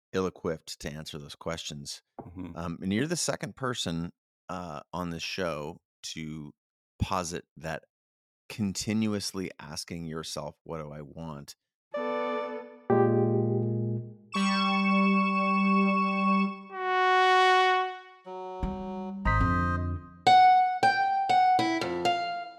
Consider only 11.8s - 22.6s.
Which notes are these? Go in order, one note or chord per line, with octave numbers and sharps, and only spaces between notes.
B3 A4 D5
A#2 G#3 G4
G3 C#6 E7
F#4
F#3
G3
G#1 C5 D#5 A#5 B6
F2 D3
F#5
G5
F#5
E4
F2
F5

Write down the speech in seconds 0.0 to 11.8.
ill-equipped to answer those questions hmm um, and you're the second person uh, on this show to posit that continuously asking yourself what do i want